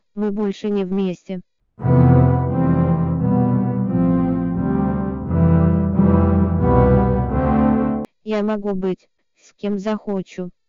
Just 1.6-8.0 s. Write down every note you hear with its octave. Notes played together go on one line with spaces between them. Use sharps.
F2 C3 E3 B3
F1 F2 E3 G3 C4
C2 B2 G3 B3
A1 A2 F3 C4
D2 C3 G3 C4
F1 F2 E3 G3
F1 F2 E3 G3
C2 B2 G3 B3
D2 D3 A3 C4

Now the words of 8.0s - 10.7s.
Я могу быть, с кем захочу.